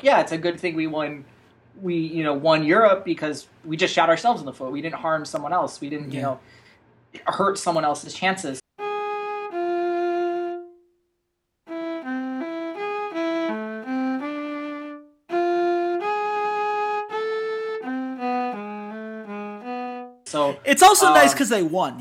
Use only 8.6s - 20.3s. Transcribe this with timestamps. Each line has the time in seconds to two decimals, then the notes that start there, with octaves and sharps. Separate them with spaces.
8.80 G#4
9.52 F4
11.68 E4
12.05 C4
12.41 E4
12.77 G#4
13.13 E4
13.49 A3
13.85 C4
14.22 D4
15.30 F4
16.02 G#4
17.10 A4
17.82 C4
18.19 B3
18.55 G#3
18.91 A3
19.27 G#3
19.63 B3